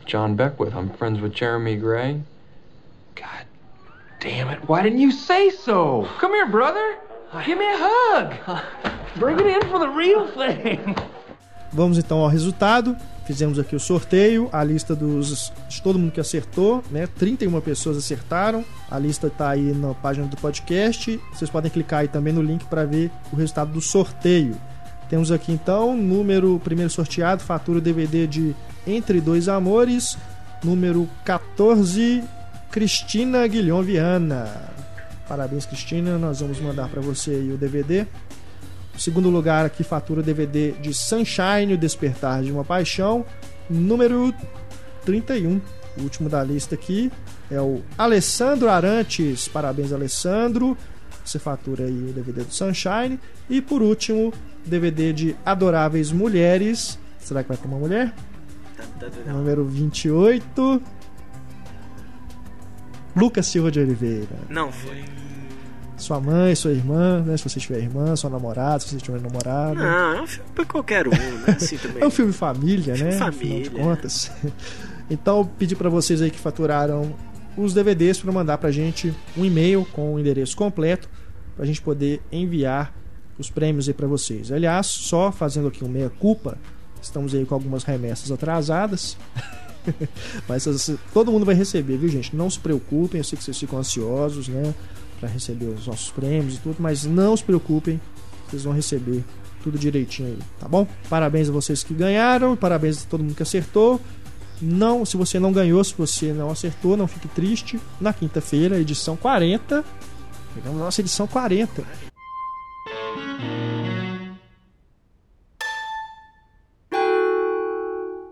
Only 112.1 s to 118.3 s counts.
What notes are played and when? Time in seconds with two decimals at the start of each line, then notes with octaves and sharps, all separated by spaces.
112.16 C6
112.87 A4 C#5
113.16 C#4 F#6
113.39 A#2 C4 D#4
113.83 F#3
115.61 A5
116.92 E4 F#4 A4 G5 G#5 F#6